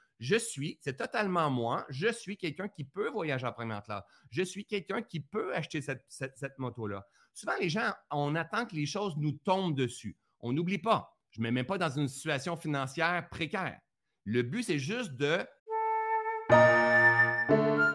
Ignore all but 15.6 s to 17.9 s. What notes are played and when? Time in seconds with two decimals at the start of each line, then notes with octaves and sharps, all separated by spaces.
15.68 A4
16.49 A#2 D#5 A#5 A6
17.49 D3 A3
17.78 F6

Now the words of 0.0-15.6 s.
Je suis, c'est totalement moi, je suis quelqu'un qui peut voyager en première classe. Je suis quelqu'un qui peut acheter cette, moto-là. Souvent, les gens, on attend que les choses nous tombent dessus. On n'oublie pas, je ne me mets pas dans une situation financiire précaire. Le but, c'est juste de